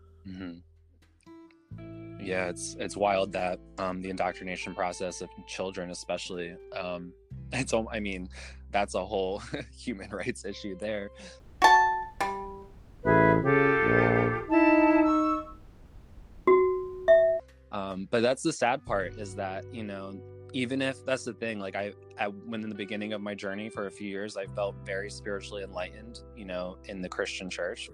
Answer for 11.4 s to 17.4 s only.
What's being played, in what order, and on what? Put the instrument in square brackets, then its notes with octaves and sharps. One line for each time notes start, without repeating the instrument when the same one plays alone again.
[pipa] F#4 A5
G3
[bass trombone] A1 [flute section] G#4 B4 E5
[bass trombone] C#3 [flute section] F4 G4 A4
[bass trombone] A#1
[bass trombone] D#4 [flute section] E4 A5
[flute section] C#6 E6
[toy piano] F#4
E5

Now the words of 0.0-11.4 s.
Mm-hmm yeah it's it's wild that um, the indoctrination process of children especially um, it's i mean that's a whole human rights issue there